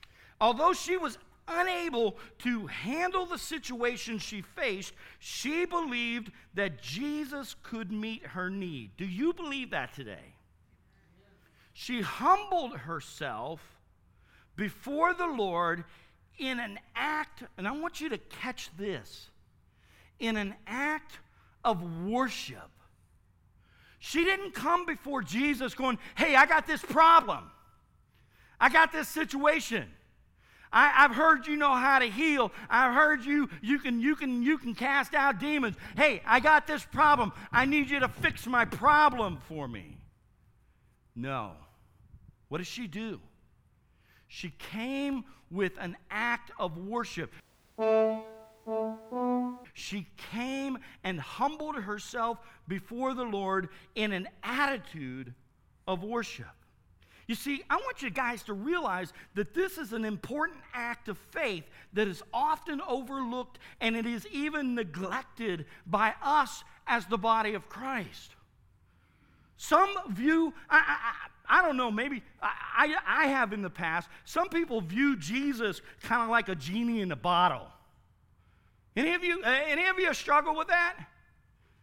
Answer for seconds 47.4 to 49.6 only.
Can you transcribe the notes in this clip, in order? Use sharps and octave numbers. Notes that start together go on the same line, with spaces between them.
A3
A3
B3